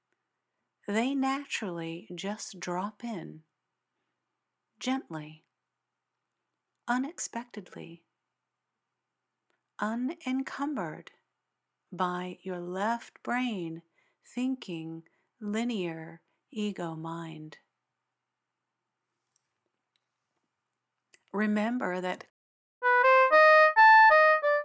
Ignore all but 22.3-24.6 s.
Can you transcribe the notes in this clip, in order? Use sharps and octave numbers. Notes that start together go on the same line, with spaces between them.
B4
C5
D#5
A5
D#5
D5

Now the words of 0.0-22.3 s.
They naturally just drop in, gently, unexpectedly, unencumbered by your left brain thinking linear ego mind. Remember that